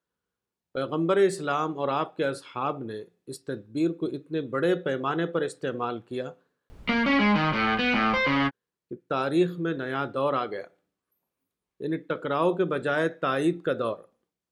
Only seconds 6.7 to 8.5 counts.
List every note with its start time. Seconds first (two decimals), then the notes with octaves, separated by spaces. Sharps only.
6.89 A#3
7.06 C#4
7.19 G#3
7.35 D#3
7.53 A2
7.79 B3
7.94 A2
8.14 C5
8.26 C#3